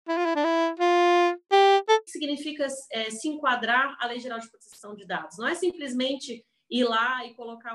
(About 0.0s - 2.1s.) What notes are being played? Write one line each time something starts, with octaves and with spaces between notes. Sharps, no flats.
E4
F4
E4
D4
E4
F4
G4
A4